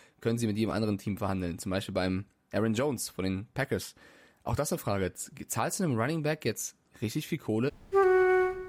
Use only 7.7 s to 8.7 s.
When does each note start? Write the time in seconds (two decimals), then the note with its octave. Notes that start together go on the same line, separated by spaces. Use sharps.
7.93 G4
8.03 F#4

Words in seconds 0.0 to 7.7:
können sie mit jedem anderen Team verhandeln. Zum Beispiel beim Aaron Jones von den Packers. Auch das eine Frage. Zahlst du einem Running Back jetzt richtig viel Kohle?